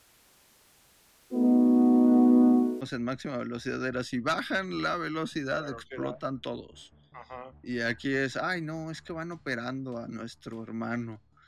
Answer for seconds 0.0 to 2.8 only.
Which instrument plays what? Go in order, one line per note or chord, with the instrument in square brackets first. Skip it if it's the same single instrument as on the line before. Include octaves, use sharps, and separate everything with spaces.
[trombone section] A3 B3 D#4 F#4